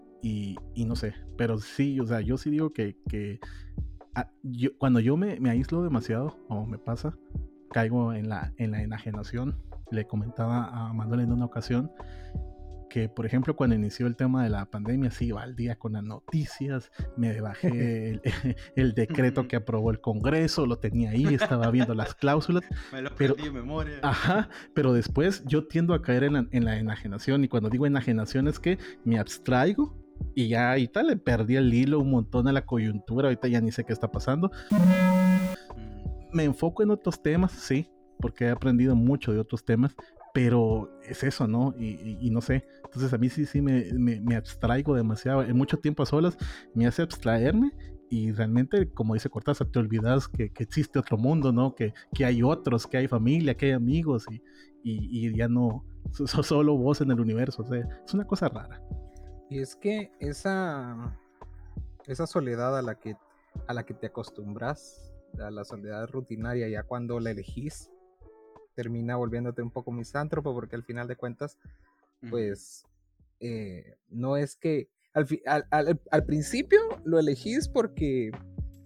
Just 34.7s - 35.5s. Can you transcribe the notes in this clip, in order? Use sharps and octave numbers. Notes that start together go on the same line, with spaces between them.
G#3
F3
F#3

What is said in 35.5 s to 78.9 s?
Mm. Me enfoco en otros temas, sí, porque he aprendido mucho de otros temas, pero es eso, ¿no? Y, no sé. Entonces a mí sí, sí me, me, abstraigo demasiado. En mucho tiempo a solas me hace abstraerme y realmente, como dice Cortázar, te olvidas que, existe otro mundo, ¿no? Que, que, hay otros, que hay familia, que hay amigos y, y ya no sos solo vos en el universo. O sea, es una cosa rara. Y es que esa, esa soledad a la que, a la que te acostumbras, a la soledad rutinaria, ya cuando la elegís, termina volviéndote un poco misántropo porque al final de cuentas, pues eh, no es que al, al, principio lo elegís porque